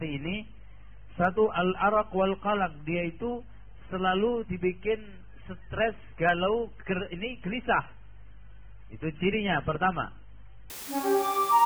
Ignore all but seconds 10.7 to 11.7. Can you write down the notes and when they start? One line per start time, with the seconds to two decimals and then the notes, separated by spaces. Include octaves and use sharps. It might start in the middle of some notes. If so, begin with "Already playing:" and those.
10.88 C#4
11.02 G4
11.18 D6
11.51 A#5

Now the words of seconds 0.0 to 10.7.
ini, satu al-arak wal qalak dia itu selalu dibikin stres, galau, ini gelisah. Itu cirinya pertama.